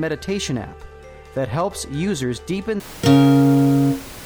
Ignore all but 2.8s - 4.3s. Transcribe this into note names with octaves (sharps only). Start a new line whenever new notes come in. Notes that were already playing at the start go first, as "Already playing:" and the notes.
C#3 A#4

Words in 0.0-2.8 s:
meditation app that helps users deepen